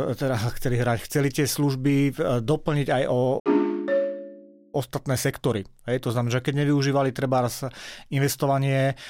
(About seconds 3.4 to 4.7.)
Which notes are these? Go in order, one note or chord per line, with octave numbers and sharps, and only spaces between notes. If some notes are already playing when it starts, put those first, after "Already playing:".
G#3 B3 C#4 D4 F4 G#4
C#5